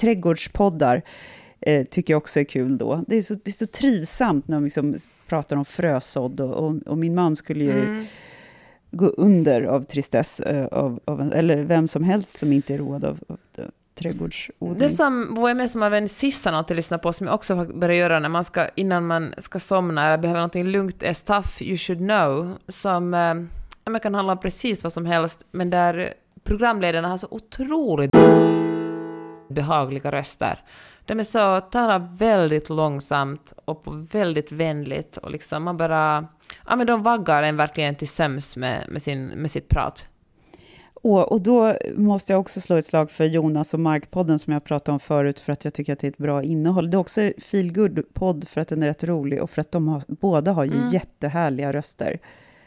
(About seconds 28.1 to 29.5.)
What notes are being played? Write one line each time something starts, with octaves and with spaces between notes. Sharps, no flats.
E3 A3 G4 G#4 B4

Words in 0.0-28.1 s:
Trädgårdspoddar eh, tycker jag också är kul då. Det är så, det är så trivsamt när de liksom pratar om frösådd och, och, och min man skulle ju Mm. gå under av tristess, eh, av, av, eller vem som helst som inte är road av, av, trädgårdsodling. Det som vår gemensamma vän Sissan alltid lyssnar på, som jag också börjar göra när man ska, innan man ska somna eller behöver någonting lugnt, är Stuff You Should Know, som eh, kan handla om precis vad som helst, men där programledarna har så otroligt